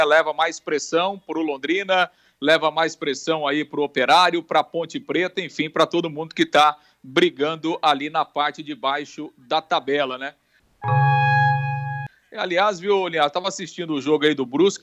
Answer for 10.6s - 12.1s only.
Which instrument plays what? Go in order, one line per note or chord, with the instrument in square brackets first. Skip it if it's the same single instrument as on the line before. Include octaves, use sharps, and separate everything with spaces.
[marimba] A#2 C#3 [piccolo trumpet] G#5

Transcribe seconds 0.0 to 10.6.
Leva mais pressão para o Londrina, leva mais pressão aí para o Operário, para a Ponte Preta, enfim, para todo mundo que está brigando ali na parte de baixo da tabela, né?